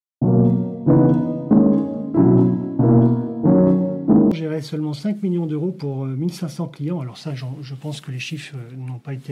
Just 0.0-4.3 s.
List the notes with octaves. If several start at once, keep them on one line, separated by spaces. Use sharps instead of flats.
B2 F#3 A#3
C#3 E3 B3 D#4
D#3 G#3 C#4
B2 F#3 C#4 E4
B2 A#3 E4
D#3 F#3 C#4
D#3 G#3 C#4 E4